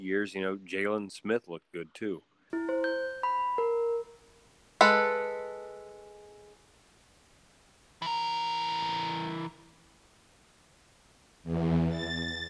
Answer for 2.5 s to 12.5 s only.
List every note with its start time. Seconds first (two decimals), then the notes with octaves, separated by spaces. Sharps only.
2.53 E4
2.69 C5
2.84 G6
3.23 B5
3.58 A#4
4.81 G#3 A4 B4
8.02 E3 A#4
11.44 E2
11.89 A6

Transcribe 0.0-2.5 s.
years, you know, Jaylon Smith looked good too,